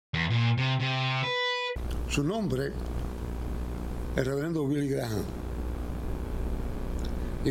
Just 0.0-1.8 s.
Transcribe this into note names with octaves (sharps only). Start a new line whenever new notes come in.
E2
A#2
C3
C3
B4